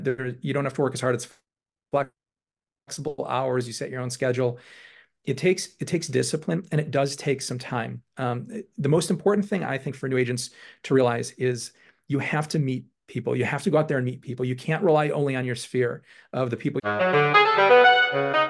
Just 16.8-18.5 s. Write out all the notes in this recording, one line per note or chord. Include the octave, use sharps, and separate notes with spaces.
G#2
F#3
D3
G#4
A4
G3
B3
F#5
C#3
D#4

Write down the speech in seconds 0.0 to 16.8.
there you don't have to work as hard. It's flexible hours. You set your own schedule it takes it takes discipline and it does take some time. Um, the most important thing I think for new agents to realize is you have to meet people. You have to go out there and meet people. You can't rely only on your sphere of the people